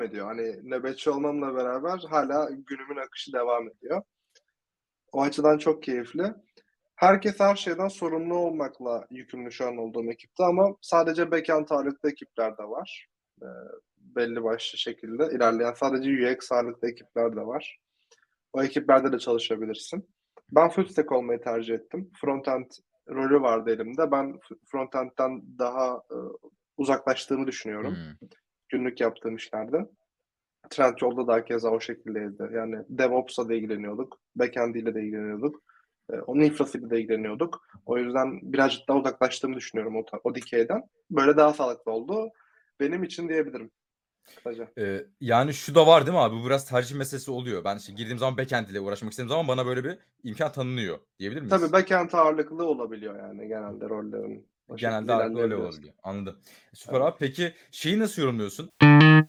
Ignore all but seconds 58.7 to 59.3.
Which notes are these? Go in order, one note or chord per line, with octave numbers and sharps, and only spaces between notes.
D3
D#3